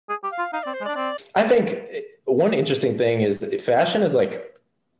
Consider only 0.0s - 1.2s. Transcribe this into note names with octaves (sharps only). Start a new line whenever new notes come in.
G#4
G4
F5
F4
D#4 F5
C4 D5
C5
G#3
D5
D4
C4 D5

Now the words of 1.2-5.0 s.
I think one interesting thing is fashion is like,